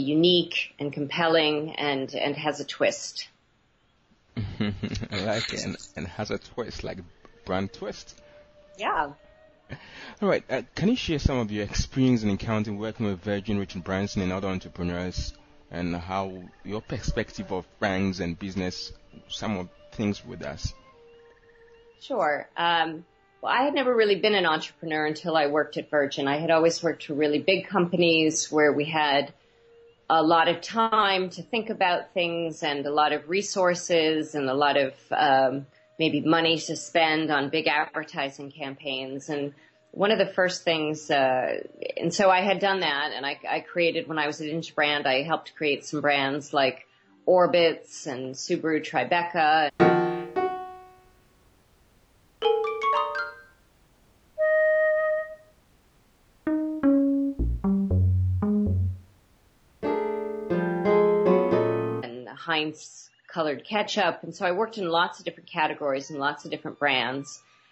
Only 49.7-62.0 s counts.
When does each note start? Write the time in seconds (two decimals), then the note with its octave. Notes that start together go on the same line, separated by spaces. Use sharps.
49.80 D#3 F3 F#4
50.36 F#4
52.42 A4 A#4 G#5
52.64 D6 D7
52.82 C#6 C#7
52.93 D5 A#5 C6 D#6
53.15 F6 G6
54.38 D#5
56.47 D#4
56.83 C#4
57.39 A#1
57.64 G3
57.91 F#2
58.42 G#3
58.66 F#2
59.83 A3 D4 G#4 A#4
60.50 F3 G3
60.85 G#3 G#4 A4
61.26 F#3 B3 C#4 F4
61.51 A#2 A3 A4 D#5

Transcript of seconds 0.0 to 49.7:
unique and compelling and, and has a twist. I like it and, and has a twist, like brand twist. Yeah. All right. Uh, can you share some of your experience in encountering working with Virgin, Richard Branson, and other entrepreneurs, and how your perspective of brands and business, some of things with us? Sure. Um, well, I had never really been an entrepreneur until I worked at Virgin. I had always worked for really big companies where we had a lot of time to think about things and a lot of resources and a lot of um, maybe money to spend on big advertising campaigns. And one of the first things, uh, and so I had done that, and I, I created when I was at Interbrand, I helped create some brands like Orbitz and Subaru Tribeca